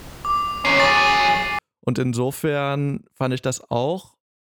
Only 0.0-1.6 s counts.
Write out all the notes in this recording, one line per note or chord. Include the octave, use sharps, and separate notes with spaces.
D6
D#3 C#4 C7
F#3 G#4 A6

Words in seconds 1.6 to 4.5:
Und insofern fand ich das auch